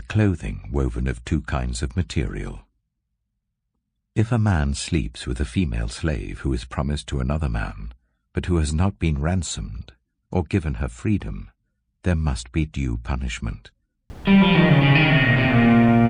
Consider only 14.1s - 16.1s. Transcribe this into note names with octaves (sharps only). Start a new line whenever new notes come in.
G3
F3
D#3
C#3
C#3
D#3
C3
A#2
C3
A#2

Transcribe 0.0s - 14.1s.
clothing woven of two kinds of material. If a man sleeps with a female slave who is promised to another man, but who has not been ransomed or given her freedom, there must be due punishment.